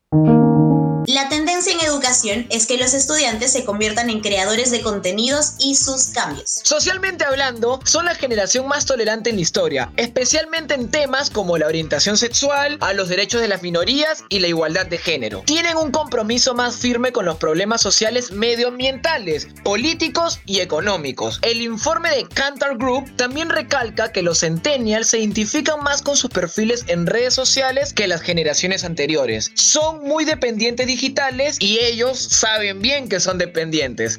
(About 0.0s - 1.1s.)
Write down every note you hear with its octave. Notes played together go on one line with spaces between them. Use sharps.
D#3
A#3
C#4
D#3
C#4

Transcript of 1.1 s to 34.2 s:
La tendencia en educación es que los estudiantes se conviertan en creadores de contenidos y sus cambios. Socialmente hablando, son la generación más tolerante en la historia, especialmente en temas como la orientación sexual, a los derechos de las minorías y la igualdad de género. Tienen un compromiso más firme con los problemas sociales medioambientales, políticos y económicos. El informe de Cantor Group también recalca que los centennials se identifican más con sus perfiles en redes sociales que las generaciones anteriores. Son muy dependientes digitales y ellos saben bien que son dependientes.